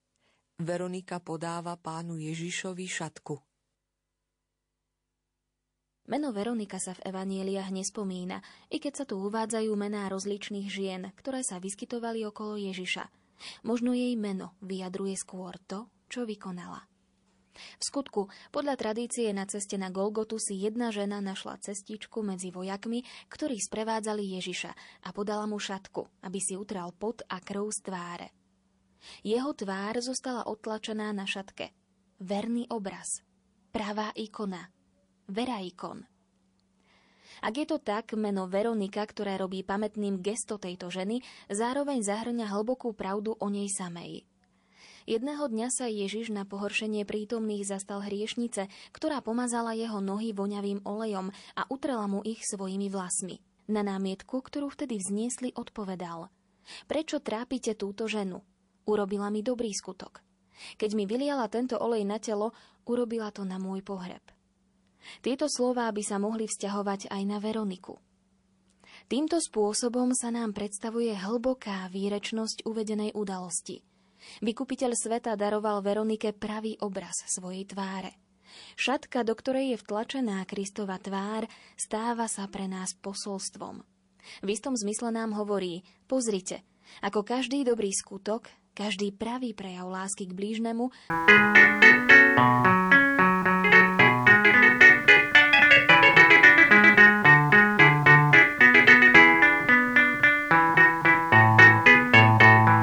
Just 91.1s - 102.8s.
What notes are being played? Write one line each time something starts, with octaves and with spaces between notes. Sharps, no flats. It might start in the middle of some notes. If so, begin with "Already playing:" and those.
Already playing: E3
G#3 G#4 B4
D4 F#4 A4
B3 F#4 A4
C#4 F#4 A4
B2
F#3
C#4
F#3
F#3
G#4
F#3 F#4 A4
B2 E4 G#4
G#3 F#4
E4 G#4
B3
F#4 A4
D4 F#4 A4
D4 G#4 B4
D4 F#5 A5
E5 G#5
D4
C#5 E5
E3 B4 D5
A4 C#5
E3 F#4 A4
E4 G#4
D4 F#4
E4
G#3 E4
E4
G#3 F#4
D3 F#4
G#3 F#4
D3 E4 G#4
D3 F#4 A4
D4 E4 G#4
B3 F#4
E4 G#4
B3 F#4 A4
F#4
E3 E4 G#4
D4
B3
D4
D4
E3
E3 F#4
E3 E4
A2 F#4
E3 F#4 A4
B3 G#4 B4
A2 A4 C#5
A2 F#4 A4
E3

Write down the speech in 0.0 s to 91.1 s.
Veronika podáva pánu Ježišovi šatku. Meno Veronika sa v evanieliach nespomína, i keď sa tu uvádzajú mená rozličných žien, ktoré sa vyskytovali okolo Ježiša. Možno jej meno vyjadruje skôr to, čo vykonala. V skutku, podľa tradície na ceste na Golgotu si jedna žena našla cestičku medzi vojakmi, ktorí sprevádzali Ježiša a podala mu šatku, aby si utral pot a krv z tváre. Jeho tvár zostala otlačená na šatke. Verný obraz. Pravá ikona. Vera ikon. Ak je to tak, meno Veronika, ktoré robí pamätným gesto tejto ženy, zároveň zahrňa hlbokú pravdu o nej samej. Jedného dňa sa Ježiš na pohoršenie prítomných zastal hriešnice, ktorá pomazala jeho nohy voňavým olejom a utrela mu ich svojimi vlasmi. Na námietku, ktorú vtedy vzniesli, odpovedal Prečo trápite túto ženu? Urobila mi dobrý skutok. Keď mi vyliala tento olej na telo, urobila to na môj pohreb. Tieto slová by sa mohli vzťahovať aj na Veroniku. Týmto spôsobom sa nám predstavuje hlboká výrečnosť uvedenej udalosti– Vykupiteľ sveta daroval Veronike pravý obraz svojej tváre. Šatka, do ktorej je vtlačená Kristova tvár, stáva sa pre nás posolstvom. V istom zmysle nám hovorí, pozrite, ako každý dobrý skutok, každý pravý prejav lásky k blížnemu